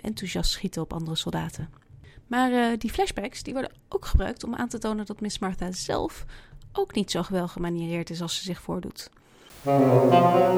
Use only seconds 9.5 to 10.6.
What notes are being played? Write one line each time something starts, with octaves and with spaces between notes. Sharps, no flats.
C#3
C3
B2
F3
F#3